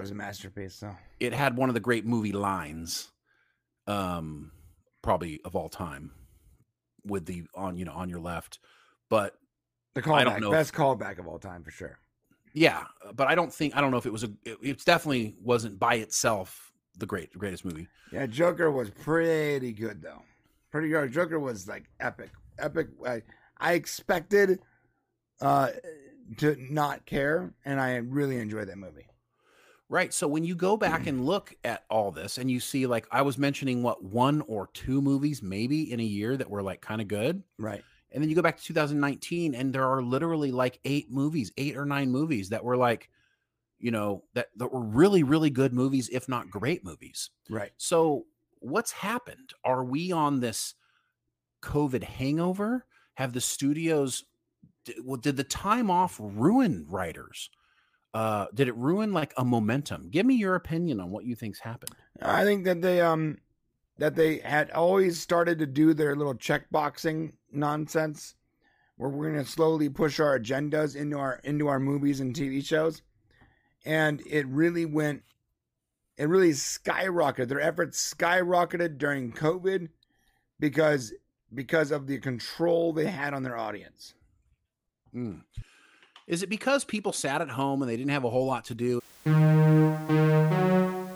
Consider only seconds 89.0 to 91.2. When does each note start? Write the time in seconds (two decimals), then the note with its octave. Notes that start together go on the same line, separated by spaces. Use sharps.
89.26 D#3
90.09 D#3
90.50 F#3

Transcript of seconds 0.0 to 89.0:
it was a masterpiece. So It had one of the great movie lines, um, probably of all time, with the on you know on your left. But the I don't callback, know best callback of all time for sure. Yeah, but I don't think I don't know if it was a. It, it definitely wasn't by itself the great greatest movie. Yeah, Joker was pretty good though. Pretty good. Joker was like epic, epic. I, I expected uh to not care, and I really enjoyed that movie. Right. So when you go back and look at all this and you see, like, I was mentioning what one or two movies maybe in a year that were like kind of good. Right. And then you go back to 2019 and there are literally like eight movies, eight or nine movies that were like, you know, that, that were really, really good movies, if not great movies. Right. So what's happened? Are we on this COVID hangover? Have the studios, did, well, did the time off ruin writers? Uh, did it ruin like a momentum? Give me your opinion on what you think's happened. I think that they um that they had always started to do their little checkboxing nonsense, where we're going to slowly push our agendas into our into our movies and TV shows, and it really went, it really skyrocketed. Their efforts skyrocketed during COVID because because of the control they had on their audience. Mm. Is it because people sat at home and they didn't have a whole lot to do